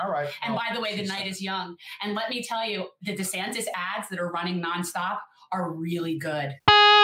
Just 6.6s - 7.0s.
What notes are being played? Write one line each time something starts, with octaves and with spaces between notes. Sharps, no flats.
G#4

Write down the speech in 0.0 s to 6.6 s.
All right. And Well, by the way, the night is young. And let me tell you, the DeSantis ads that are running nonstop are really good.